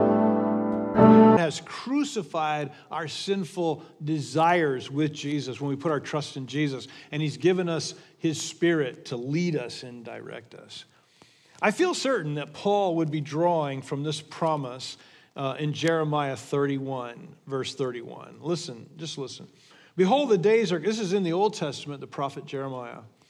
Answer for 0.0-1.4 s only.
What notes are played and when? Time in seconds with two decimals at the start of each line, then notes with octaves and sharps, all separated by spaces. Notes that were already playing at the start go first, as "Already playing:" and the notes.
Already playing: A2 G3 A3 B3 D4 G4
0.98 B2 G3 A3 D4 A4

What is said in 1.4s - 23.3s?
has crucified our sinful desires with Jesus when we put our trust in Jesus, and he's given us his spirit to lead us and direct us. I feel certain that Paul would be drawing from this promise uh, in Jeremiah 31, verse 31. Listen, just listen. Behold, the days are, this is in the Old Testament, the prophet Jeremiah.